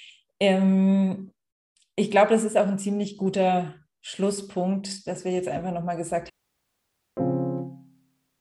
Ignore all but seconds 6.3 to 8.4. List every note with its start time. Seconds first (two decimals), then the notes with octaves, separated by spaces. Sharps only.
7.17 C#3 F3 C4